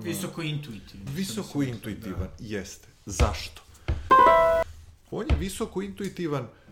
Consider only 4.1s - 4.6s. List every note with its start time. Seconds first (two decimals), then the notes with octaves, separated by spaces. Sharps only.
4.11 C5
4.18 B4
4.26 E5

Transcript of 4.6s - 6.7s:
On je visoko intuitivan